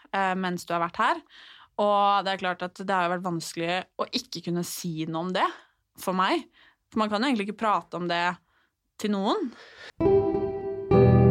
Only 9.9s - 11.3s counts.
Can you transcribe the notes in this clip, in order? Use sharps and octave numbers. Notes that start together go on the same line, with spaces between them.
E4
G4
G4
E2 B2 G3 B3 G4